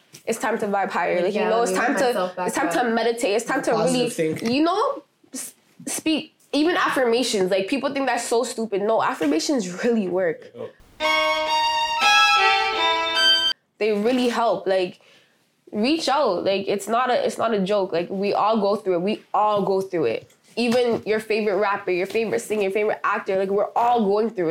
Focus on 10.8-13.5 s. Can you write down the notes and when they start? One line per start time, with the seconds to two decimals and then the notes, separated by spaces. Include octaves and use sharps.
11.00 D#4 C#6
11.47 A#5
11.99 G#5 E6
12.38 G4 A4
12.75 E4
13.15 G6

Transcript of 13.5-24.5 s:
they really help like reach out. Like it's not a it's not a joke. Like we all go through it. We all go through it. Even your favorite rapper your favorite singer your favorite actor like we're all going through